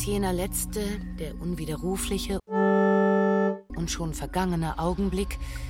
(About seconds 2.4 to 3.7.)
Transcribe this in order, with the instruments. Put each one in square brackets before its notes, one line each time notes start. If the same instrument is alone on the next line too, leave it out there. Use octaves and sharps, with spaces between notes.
[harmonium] G3 A4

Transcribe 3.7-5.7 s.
und schon vergangene Augenblick,